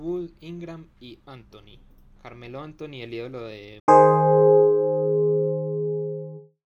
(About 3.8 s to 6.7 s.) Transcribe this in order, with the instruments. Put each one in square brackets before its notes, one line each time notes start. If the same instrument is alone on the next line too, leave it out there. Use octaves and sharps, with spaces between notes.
[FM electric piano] D#3 G#4 C5